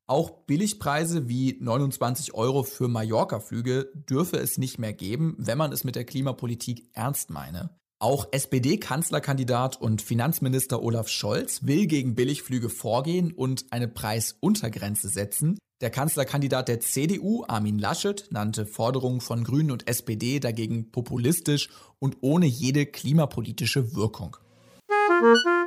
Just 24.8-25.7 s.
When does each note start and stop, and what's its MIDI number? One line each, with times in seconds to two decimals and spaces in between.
24.90 25.07 68
25.09 25.19 65
25.21 25.33 58
25.34 25.41 90
25.46 25.61 65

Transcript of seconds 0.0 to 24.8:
Auch Billigpreise wie 29 Euro für Mallorca-Flüge dürfe es nicht mehr geben, wenn man es mit der Klimapolitik ernst meine. Auch SPD-Kanzlerkandidat und Finanzminister Olaf Scholz will gegen Billigflüge vorgehen und eine Preisuntergrenze setzen. Der Kanzlerkandidat der CDU, Armin Laschet, nannte Forderungen von Grünen und SPD dagegen populistisch und ohne jede klimapolitische Wirkung.